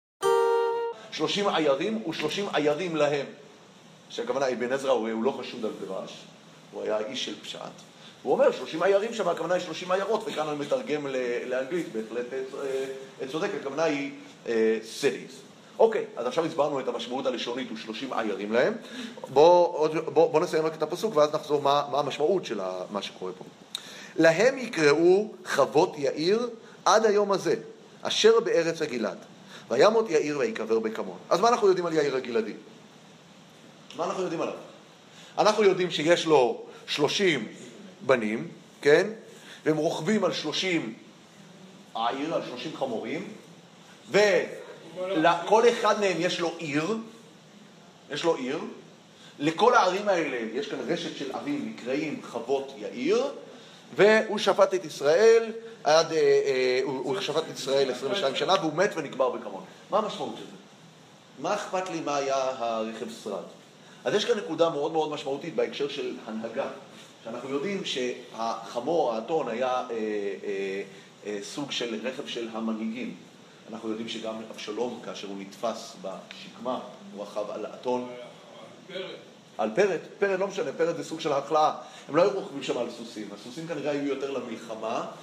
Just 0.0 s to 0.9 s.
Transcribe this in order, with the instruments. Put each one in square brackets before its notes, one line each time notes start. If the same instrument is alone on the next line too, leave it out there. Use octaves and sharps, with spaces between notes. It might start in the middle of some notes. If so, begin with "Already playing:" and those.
[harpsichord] G4 [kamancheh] A#4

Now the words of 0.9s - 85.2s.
שלושים עיירים ושלושים עיירים להם. שהכוונה אבן עזרא הוא, לא חשוד על דרש, הוא היה איש של פשט. הוא אומר, שלושים עיירים שם, הכוונה היא שלושים עיירות, וכאן אני מתרגם לאנגלית, בהחלט אה, אה, צודק, הכוונה היא אה, cities. אוקיי, אז עכשיו הסברנו את המשמעות הלשונית ושלושים עיירים להם. בואו בוא, בוא נסיים רק את הפסוק ואז נחזור מה, מה המשמעות של מה שקורה פה. להם יקראו חוות יאיר עד היום הזה, אשר בארץ הגלעד. וימות יאיר ויקבר בקמון. אז מה אנחנו יודעים על יאיר הגלעדי? מה אנחנו יודעים עליו? אנחנו יודעים שיש לו שלושים בנים, כן? והם רוכבים על שלושים עיר, על שלושים חמורים, ולכל אחד מהם יש לו עיר, יש לו עיר, לכל הערים האלה יש כאן רשת של ערים נקראים חוות יאיר, והוא שפט את ישראל עד, אה, אה, הוא, שפט את ישראל 22 שנה והוא מת ונקבר בכמון. מה המשמעות של זה? מה אכפת לי מה היה הרכב שרד? אז יש כאן נקודה מאוד מאוד משמעותית בהקשר של הנהגה. שאנחנו יודעים שהחמור, האתון, היה אה, אה, אה, סוג של רכב של המנהיגים. אנחנו יודעים שגם אבשלום, כאשר הוא נתפס בשקמה, הוא רכב על האתון. על פרד, פרד לא משנה, פרד זה סוג של החלאה. הם לא היו רוכבים שם על סוסים, הסוסים כנראה היו יותר למלחמה,